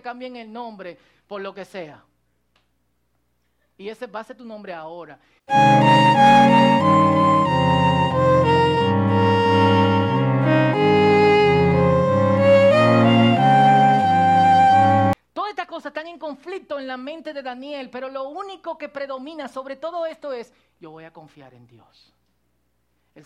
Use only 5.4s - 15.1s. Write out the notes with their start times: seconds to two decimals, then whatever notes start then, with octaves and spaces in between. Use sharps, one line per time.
5.51 C3 D#3 G#3 C#4 G#5
5.84 A#5
6.16 C#3 G3 A#3 C#4 G#5
6.50 A#5
6.82 G2 D#3 G3 C#4 C6
7.15 C6
7.47 F2 C#3 F3 C4 A#5
8.13 F2 C3 D#3 C5
8.46 A#4
8.78 G#2 G3 C#4
9.12 A#4
9.45 G#2 G3 C#4
10.10 C3 G3 C#4
10.43 D#4
10.75 G2 D#3 G3 C4 G#4
11.42 F2 C#3 F3
11.74 C5
12.07 G#2 G3 C#4
12.40 C#5
12.73 A#2 F3 A#3 C#4 D#5
13.06 F5
13.38 C#3 G#3 C4 G5
14.04 G2 F3 C4 G5
14.70 G#2 G3 C#4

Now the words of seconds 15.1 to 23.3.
Todas estas cosas están en conflicto en la mente de Daniel, pero lo único que predomina sobre todo esto es, yo voy a confiar en Dios. El